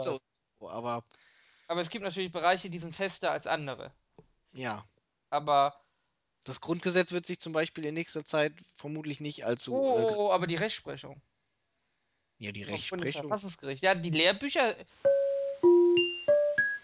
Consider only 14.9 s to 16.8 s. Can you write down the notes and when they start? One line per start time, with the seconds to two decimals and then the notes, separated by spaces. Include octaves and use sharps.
15.05 C#5
15.63 F4
15.97 F7
16.28 D5
16.58 G#6